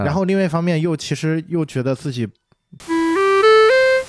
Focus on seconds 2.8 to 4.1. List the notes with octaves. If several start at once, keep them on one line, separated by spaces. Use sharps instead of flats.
E4
G4
A4
C5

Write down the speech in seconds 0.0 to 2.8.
然后另外一方面又其实又觉得自己